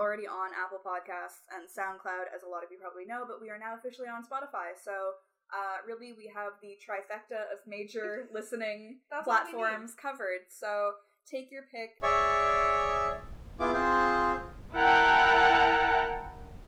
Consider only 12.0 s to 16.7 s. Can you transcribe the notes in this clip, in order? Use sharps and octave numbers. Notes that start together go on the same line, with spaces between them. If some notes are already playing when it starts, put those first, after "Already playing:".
G#4 C#5 D5 E5 C#6
B3 E4 F4 G#4 D6
C4 F4 G#4 C5
E4 A#4 F#5 G5 A5 A#5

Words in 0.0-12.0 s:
already on Apple Podcasts and SoundCloud, as a lot of you probably know, but we are now officially on Spotify. So, uh, really, we have the trifecta of major listening That's all we platforms covered. So, take your pick,